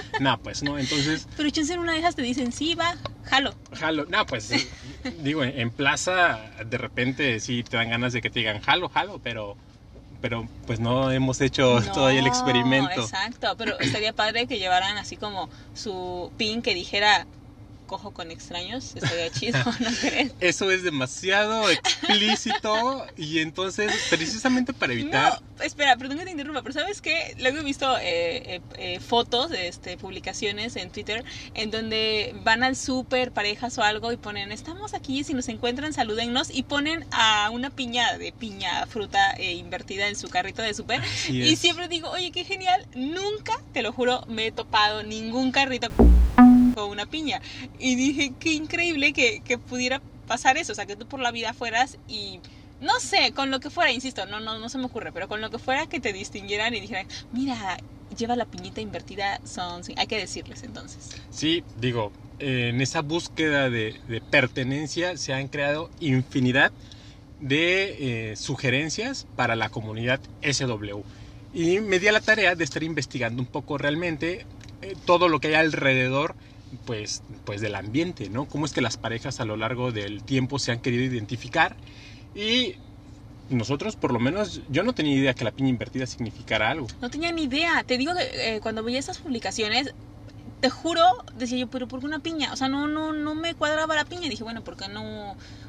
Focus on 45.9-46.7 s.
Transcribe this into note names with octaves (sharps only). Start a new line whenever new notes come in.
A#1
B3